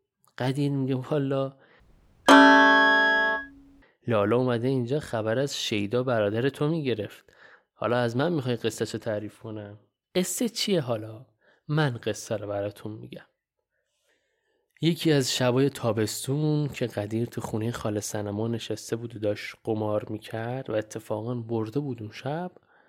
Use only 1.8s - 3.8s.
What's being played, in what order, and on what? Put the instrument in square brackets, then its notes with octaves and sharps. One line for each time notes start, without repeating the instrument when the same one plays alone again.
[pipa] G3 A3 [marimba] C#4 [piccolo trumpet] G#6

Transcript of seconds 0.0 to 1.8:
قدیر میگه والا